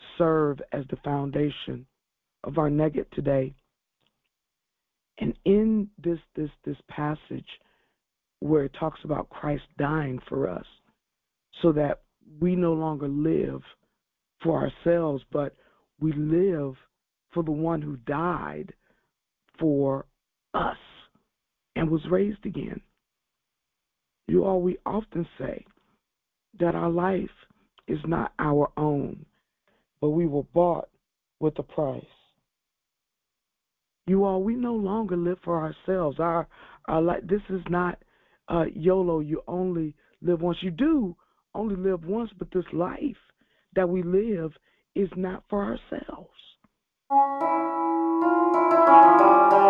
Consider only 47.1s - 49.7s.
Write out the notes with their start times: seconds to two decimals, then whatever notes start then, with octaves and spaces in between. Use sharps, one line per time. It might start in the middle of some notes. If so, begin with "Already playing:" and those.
Already playing: C#4
47.40 E4
48.21 F4
48.54 E4
48.71 E4
48.87 C#4
49.03 F3
49.19 G3
49.51 G3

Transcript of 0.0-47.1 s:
serve as the foundation of our nugget today. And in this this this passage where it talks about Christ dying for us so that we no longer live for ourselves, but we live for the one who died for us and was raised again. You all, we often say that our life is not our own, but we were bought with a price. You all, we no longer live for ourselves. Our, our life, this is not uh, YOLO. You only live once. You do only live once, but this life that we live is not for ourselves.